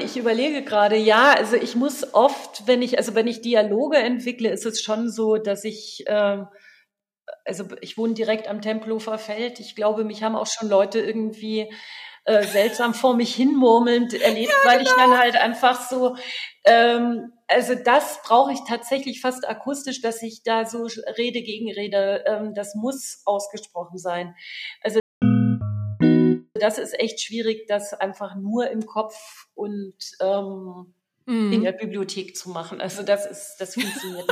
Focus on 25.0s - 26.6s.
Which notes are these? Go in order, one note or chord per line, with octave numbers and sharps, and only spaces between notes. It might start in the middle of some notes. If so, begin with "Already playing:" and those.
A#2 G#3 B3
G#2
E3 B3 D#4 F#4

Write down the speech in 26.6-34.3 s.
das ist echt schwierig, das einfach nur im Kopf und ähm, mhm. in der Bibliothek zu machen. Also das ist, das funktioniert